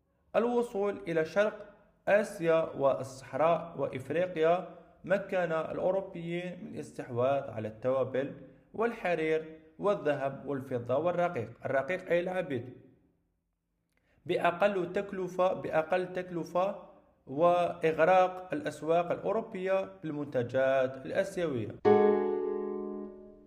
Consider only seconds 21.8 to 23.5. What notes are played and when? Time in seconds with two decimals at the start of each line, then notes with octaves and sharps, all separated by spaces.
21.85 G#3 D4 F#4 G#4 A4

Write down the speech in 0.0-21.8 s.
الوصول إلى شرق آسيا والصحراء وإفريقيا مكن الأوروبيين من الاستحواذ على التوابل والحرير والذهب والفضة والرقيق. الرقيق أي العبيد. بأقل تكلفة بأقل تكلفة وإغراق الأسواق الأوروبية بالمنتجات الآسيوية.